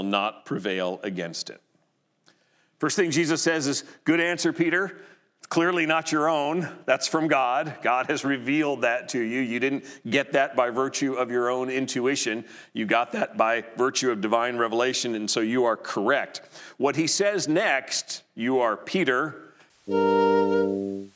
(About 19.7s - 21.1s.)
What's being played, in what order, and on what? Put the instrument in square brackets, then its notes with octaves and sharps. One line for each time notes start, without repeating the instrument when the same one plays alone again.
[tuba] G2 [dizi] A#4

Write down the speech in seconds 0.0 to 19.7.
not prevail against it. First thing Jesus says is, Good answer, Peter clearly not your own. That's from God. God has revealed that to you. You didn't get that by virtue of your own intuition. You got that by virtue of divine revelation, and so you are correct. What he says next, you are Peter.